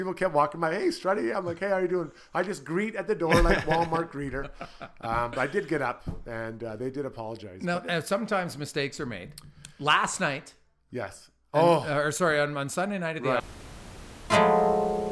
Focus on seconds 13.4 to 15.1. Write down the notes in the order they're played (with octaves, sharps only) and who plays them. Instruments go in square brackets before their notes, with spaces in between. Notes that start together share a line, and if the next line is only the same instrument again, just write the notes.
[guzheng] F3 F#3 G#3 A3 E4 F4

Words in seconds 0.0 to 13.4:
People kept walking by, hey, Strutty. I'm like, hey, how are you doing? I just greet at the door like Walmart greeter. Um, but I did get up, and uh, they did apologize. Now, But uh, sometimes mistakes are made. Last night, yes. oh, Oh, or sorry, on, on Sunday night at the Right.